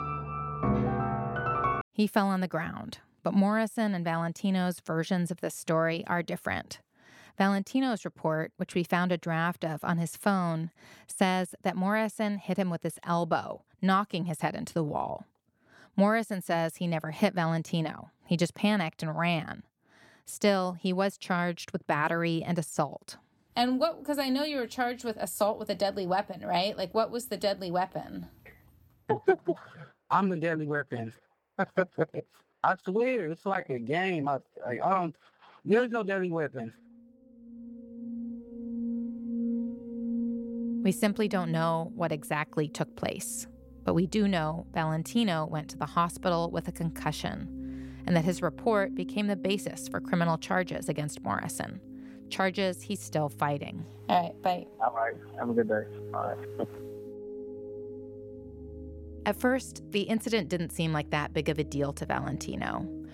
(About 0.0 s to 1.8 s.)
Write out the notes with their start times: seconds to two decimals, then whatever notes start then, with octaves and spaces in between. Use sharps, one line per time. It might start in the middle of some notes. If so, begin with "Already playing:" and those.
Already playing: D2 D3 D6 E6
0.63 C#2 B2 C#6
0.87 G5
1.00 E6
1.36 F#6
1.46 E6
1.55 D6
1.64 C#6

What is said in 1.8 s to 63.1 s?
He fell on the ground. But Morrison and Valentino's versions of this story are different. Valentino's report, which we found a draft of on his phone, says that Morrison hit him with his elbow, knocking his head into the wall. Morrison says he never hit Valentino. He just panicked and ran. Still, he was charged with battery and assault. And what, because I know you were charged with assault with a deadly weapon, right? Like, what was the deadly weapon? I'm the deadly weapon. I swear, it's like a game. I, like, I don't. There's no deadly weapons. We simply don't know what exactly took place. But we do know Valentino went to the hospital with a concussion, and that his report became the basis for criminal charges against Morrison. Charges he's still fighting. All right, bye. All right. Have a good day. All right. At first, the incident didn't seem like that big of a deal to Valentino.